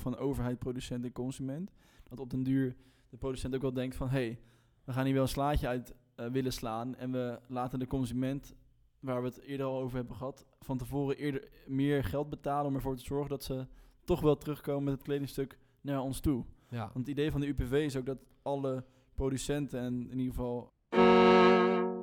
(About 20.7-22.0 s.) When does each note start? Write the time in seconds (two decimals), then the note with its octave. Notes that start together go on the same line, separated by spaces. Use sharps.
20.94 F#3 A#3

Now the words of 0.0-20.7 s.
van overheid, producent en consument, dat op den duur de producent ook wel denkt van, hé, hey, we gaan hier wel een slaatje uit eh, willen slaan en we laten de consument, waar we het eerder al over hebben gehad, van tevoren eerder meer geld betalen om ervoor te zorgen dat ze toch wel terugkomen met het kledingstuk naar ons toe. ja. Want het idee van de UPV is ook dat alle producenten en in ieder geval